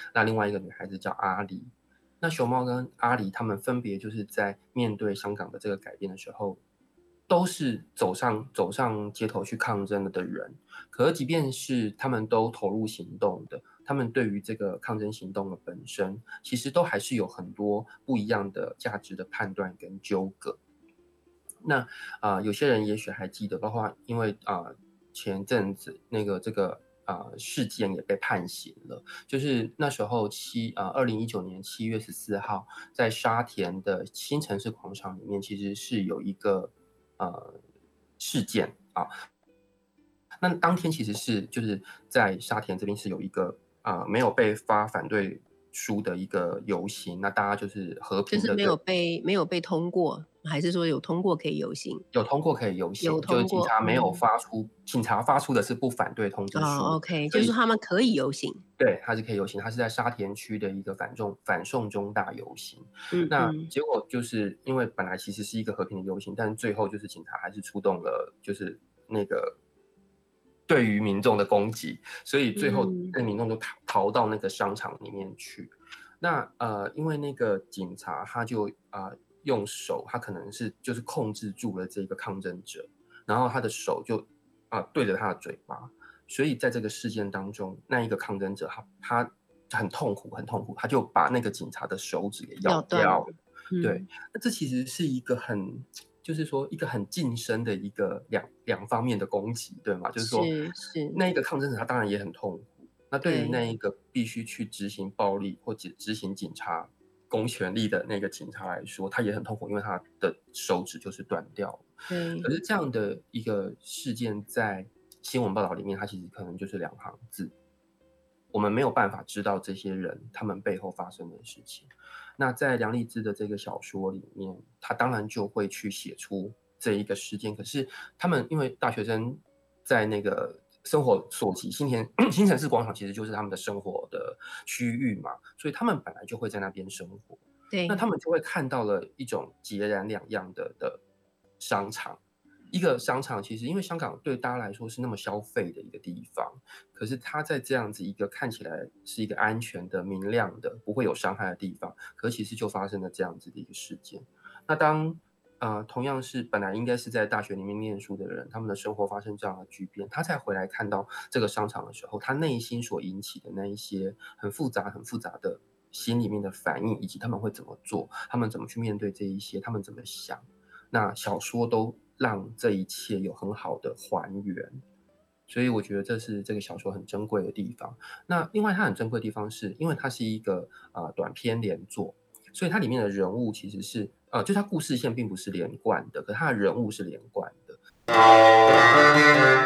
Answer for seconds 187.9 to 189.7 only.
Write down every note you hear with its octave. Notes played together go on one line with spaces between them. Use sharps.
A#2
A2
C3
A#2
D3
D3
C3